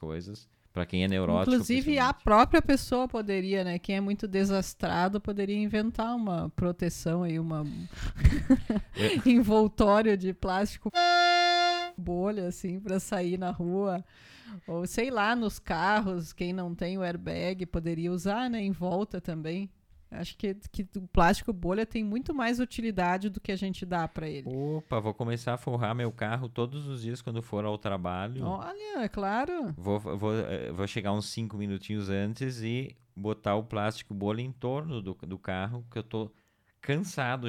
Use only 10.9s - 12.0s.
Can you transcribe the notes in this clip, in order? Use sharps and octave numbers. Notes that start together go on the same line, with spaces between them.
F4 F5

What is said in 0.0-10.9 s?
coisas para quem é neurótico. Inclusive a própria pessoa poderia, né? Quem é muito desastrado poderia inventar uma proteção aí, uma envoltório de plástico